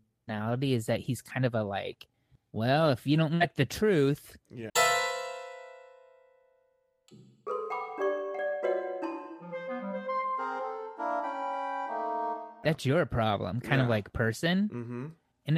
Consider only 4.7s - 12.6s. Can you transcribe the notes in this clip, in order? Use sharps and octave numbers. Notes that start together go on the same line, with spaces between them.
B4 C5 E5 F5 A5 A#5
G#4 A4 B4 C6
F#5 G5 B5 D6
D4 G4 D5 C#6
D5 F#5
F4 F#4 B4 C#5 D#5 F#5
D4 E4 A5 C6
F3
C5
B3
G3
C5
C6
C4 G#4 A#4 C5
A4
A#3 D4 E4 A#4
C#4 G5 B5
A3 A#3 D#4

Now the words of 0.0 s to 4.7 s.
personality is that he's kind of a like, well, if you don't like the truth, Yeah.